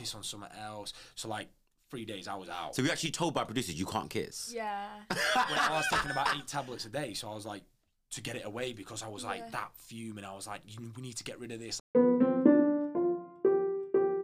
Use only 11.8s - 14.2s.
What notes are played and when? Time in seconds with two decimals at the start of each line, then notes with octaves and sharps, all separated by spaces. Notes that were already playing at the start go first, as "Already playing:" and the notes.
11.95 B3
12.20 C4
12.45 D4
12.95 F4
13.45 G4
13.94 G4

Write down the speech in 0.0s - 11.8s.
kiss on something else. So like three days, I was out. so we actually told by producers you can't kiss. Yeah. Well, I was taking about eight tablets a day, so I was like to get it away because I was like Yeah. that and I was like, you, we need to get rid of this.